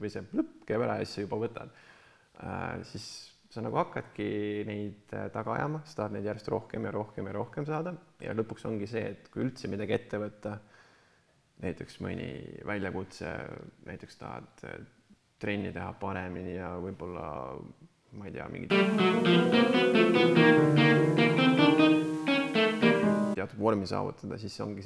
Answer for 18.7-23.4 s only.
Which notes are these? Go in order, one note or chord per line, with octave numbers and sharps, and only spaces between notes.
G3 A3
G#3
F#3
A#3
F3
B3
B3
A#3 C4
F#3 B3
F3 A3
E3 B3
D#3 A#3
D3
D#3 A#3
E3
E3 A#3
C4
D#3 D4
D#4
C#4
A3
G3 A#3
G#3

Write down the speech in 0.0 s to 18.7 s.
või see plõpp käib ära ja siis sa juba võtad. Äh,. siis sa nagu hakkadki neid äh, taga ajama, sa tahad neid järjest rohkem ja rohkem ja rohkem saada. Ja lõpuks ongi see, et kui üldse midagi ette võtta, näiteks mõni väljakutse, näiteks tahad äh, trenni teha paremini ja võib-olla ma ei tea, mingi